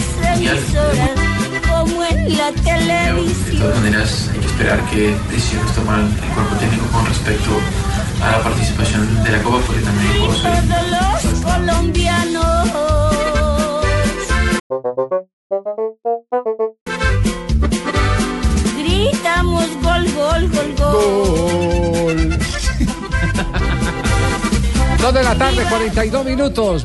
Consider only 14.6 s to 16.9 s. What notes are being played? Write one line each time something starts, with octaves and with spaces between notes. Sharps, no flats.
C3
B2
C3
F#3
G3
G#3
A3
A#3
B3
A3
A3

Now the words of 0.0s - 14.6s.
mundial. De todas maneras, hay que esperar qué decisiones toma el cuerpo técnico con respecto a la participación de la Copa, porque también hay juegos los colombianos